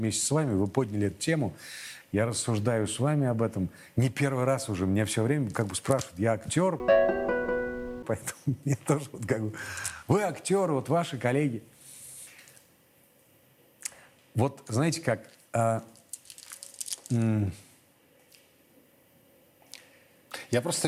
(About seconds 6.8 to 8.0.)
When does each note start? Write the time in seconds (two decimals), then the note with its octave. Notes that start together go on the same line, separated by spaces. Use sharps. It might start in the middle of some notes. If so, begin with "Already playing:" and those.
Already playing: B3 F#4
6.88 C#5 E5
7.09 G4
7.28 B4
7.48 B4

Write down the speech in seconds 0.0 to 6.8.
вместе с вами. Вы подняли эту тему. Я рассуждаю с вами об этом. Не первый раз уже. Меня все время как бы спрашивают. Я актер,